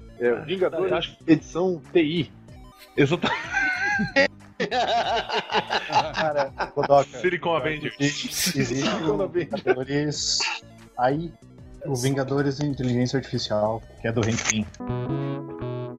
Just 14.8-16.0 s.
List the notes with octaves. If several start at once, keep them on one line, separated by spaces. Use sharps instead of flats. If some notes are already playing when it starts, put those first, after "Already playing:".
Already playing: G3 B3
B2
C#3 E4
G#4
B2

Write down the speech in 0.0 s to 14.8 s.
É, Vingadores, eu acho- edição TI. Exatamente. Cara, Godoka. Silicon Avengers. Existe, existe Silicon o Avengers. Vingadores. Aí, o Vingadores de Inteligência Artificial, que é do Hank Pym.